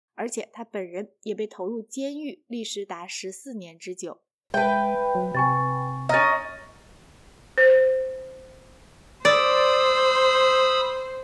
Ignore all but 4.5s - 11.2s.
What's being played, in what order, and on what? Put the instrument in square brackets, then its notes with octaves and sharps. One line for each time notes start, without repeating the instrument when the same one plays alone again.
[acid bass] G#3 [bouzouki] B4 G5 [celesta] E5 A5
[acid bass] F#3
[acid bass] C3 [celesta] G#5 C#6 A6
[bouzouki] C#4 D#5 [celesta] A#5 F6 A6
[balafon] C5
[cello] C5 [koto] D5 [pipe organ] B5 D#6 E6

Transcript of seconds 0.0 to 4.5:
而且他本人也被投入监狱，历时达十四年之久。